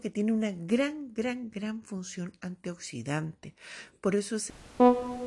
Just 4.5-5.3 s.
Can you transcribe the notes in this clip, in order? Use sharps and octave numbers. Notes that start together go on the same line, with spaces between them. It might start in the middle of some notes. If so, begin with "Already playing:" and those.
B3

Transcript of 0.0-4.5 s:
que tiene una gran, gran, gran función antioxidante. Por eso es